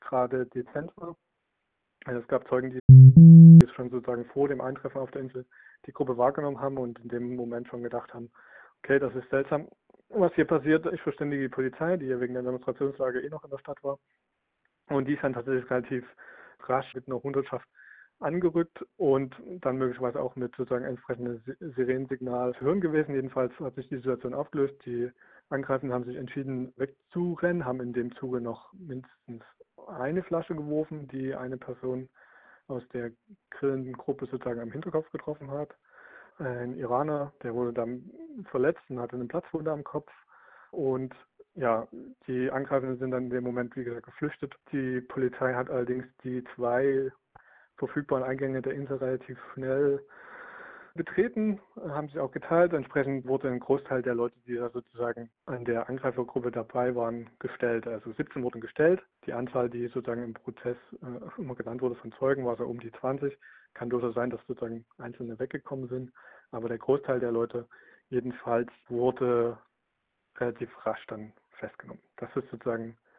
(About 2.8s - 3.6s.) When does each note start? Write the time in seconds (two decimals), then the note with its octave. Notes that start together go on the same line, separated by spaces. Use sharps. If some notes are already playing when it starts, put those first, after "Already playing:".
2.89 C3
3.17 E3